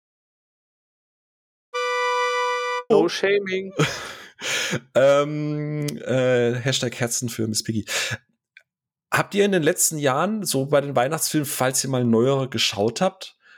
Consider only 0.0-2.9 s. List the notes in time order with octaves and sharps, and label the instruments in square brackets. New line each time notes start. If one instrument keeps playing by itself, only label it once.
[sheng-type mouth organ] B4 B5 D6